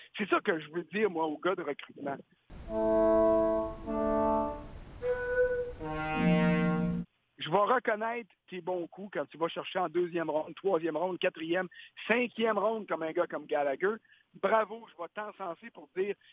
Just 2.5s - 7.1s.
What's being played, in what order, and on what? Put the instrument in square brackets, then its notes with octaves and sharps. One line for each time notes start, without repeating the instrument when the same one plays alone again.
[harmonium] A3 [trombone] E4
[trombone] A3 [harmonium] D4
[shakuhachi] B4
[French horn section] D#3
[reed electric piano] F3 A#3 C4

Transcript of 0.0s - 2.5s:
C'est ça que je veux dire, moi, aux gars de recrutement